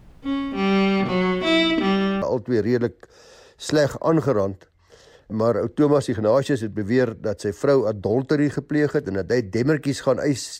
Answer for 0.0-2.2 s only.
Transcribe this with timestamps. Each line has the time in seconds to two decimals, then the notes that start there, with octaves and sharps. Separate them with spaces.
0.24 C#4
0.55 G3
1.06 F#3
1.44 E4
1.81 G3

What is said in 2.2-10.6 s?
albei redelik sleg aangerand. Maar ou Thomas Ignatius het beweer dat sy vrou adultery gepleeg het en dat hy demmertjies gaan eis